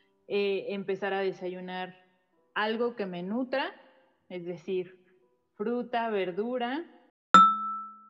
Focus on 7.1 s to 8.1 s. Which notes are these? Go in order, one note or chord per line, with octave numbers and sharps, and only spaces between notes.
E6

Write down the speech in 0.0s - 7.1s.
eh, empezar a desayunar algo que me nutra, es decir, fruta, verdura,